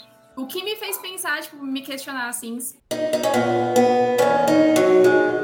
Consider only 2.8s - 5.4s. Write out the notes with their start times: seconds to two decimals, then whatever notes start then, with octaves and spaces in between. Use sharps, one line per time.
2.91 D#4
3.13 D#4
3.23 C#4
3.33 A#2 B3
3.76 B3
4.18 E2 D#3 C#4
4.48 D#4
4.76 F#3
5.04 E2 D#3 G#3